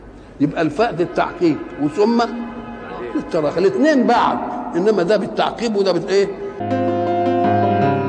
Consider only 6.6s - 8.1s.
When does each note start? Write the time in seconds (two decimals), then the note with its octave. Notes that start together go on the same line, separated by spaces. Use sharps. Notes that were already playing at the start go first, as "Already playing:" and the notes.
Already playing: G#2 C4 F4
6.71 C4
6.88 F4
7.07 F4
7.26 C4
7.44 G#2
7.63 G3
7.81 C#3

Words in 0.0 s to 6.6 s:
يبقى الفاء دي التعقيب وثم التراخي الاثنين بعد إنما ده بالتعقيب وده بالايه